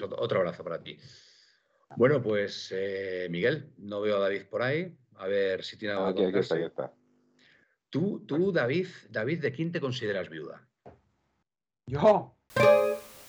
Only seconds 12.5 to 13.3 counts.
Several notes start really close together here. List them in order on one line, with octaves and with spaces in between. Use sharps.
C5 D5 G#4